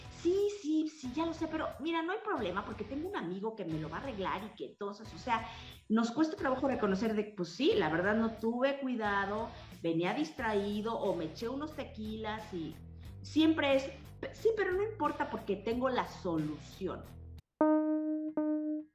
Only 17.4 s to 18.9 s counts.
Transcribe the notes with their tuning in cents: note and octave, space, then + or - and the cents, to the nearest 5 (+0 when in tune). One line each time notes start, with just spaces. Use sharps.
D#4 -15
D#4 -35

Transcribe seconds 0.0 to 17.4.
Sí, sí, sí, ya lo sé, pero mira, no hay problema porque tengo un amigo que me lo va a arreglar y que entonces, o sea, nos cuesta trabajo reconocer de, pues sí, la verdad no tuve cuidado, venía distraído o me eché unos tequilas y siempre es, sí, pero no importa porque tengo la solución.